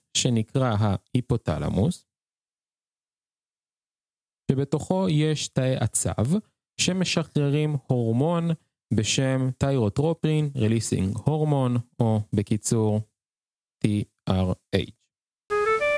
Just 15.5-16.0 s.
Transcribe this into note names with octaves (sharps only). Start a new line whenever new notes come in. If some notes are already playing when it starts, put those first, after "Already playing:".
G#4
A4
D5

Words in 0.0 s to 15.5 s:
שנקרא ההיפותלמוס, שבתוכו יש תאי עצב שמשחררים הורמון בשם thyrotropin releasing hormone, או בקיצור TRH.